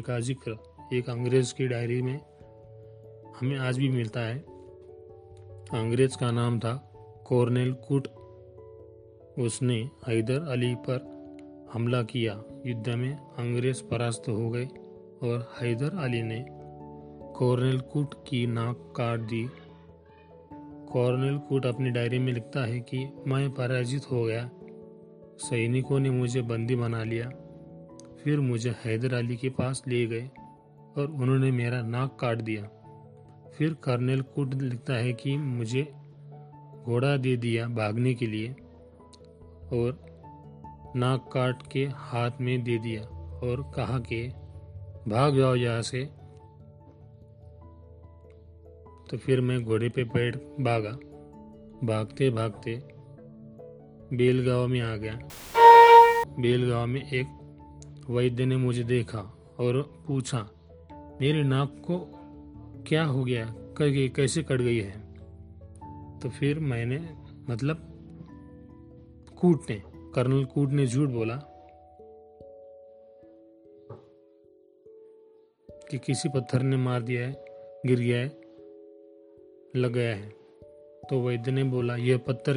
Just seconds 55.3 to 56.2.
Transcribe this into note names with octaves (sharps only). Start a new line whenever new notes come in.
A#4